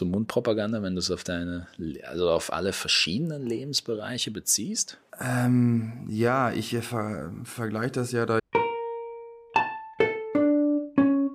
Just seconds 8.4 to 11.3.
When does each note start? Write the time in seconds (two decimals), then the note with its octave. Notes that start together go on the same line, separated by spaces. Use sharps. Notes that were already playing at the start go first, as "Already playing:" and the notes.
8.55 A#4
9.56 A5
10.00 A4
10.35 D4
10.98 C#4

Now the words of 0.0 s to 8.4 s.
Mund Propaganda, wenn du es auf deine, also auf alle verschiedenen Lebensbereiche beziehst? Ähm, ja, ich ver vergleiche das ja da.